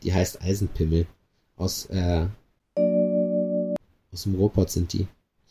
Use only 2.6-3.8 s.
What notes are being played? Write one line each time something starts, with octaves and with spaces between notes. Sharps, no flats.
F#3 A#3 D4 F#4 D5